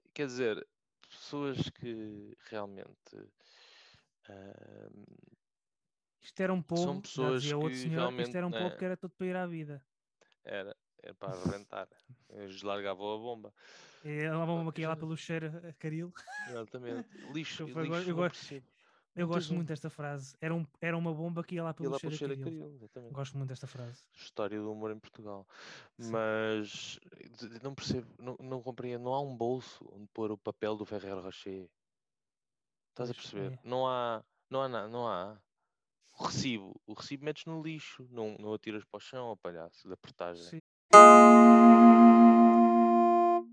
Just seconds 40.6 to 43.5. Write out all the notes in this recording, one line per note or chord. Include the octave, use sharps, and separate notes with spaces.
G#3 A#3 F4